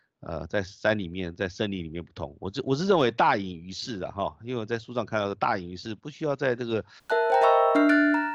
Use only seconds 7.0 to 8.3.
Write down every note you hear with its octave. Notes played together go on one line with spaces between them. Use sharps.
A#4 E5 A5 F#6
C5 G5 A#5
A#4 D#5 E5 B5 C#6 E6
D4 E5 F6 C7
F6 F#6 A6 D7
A#5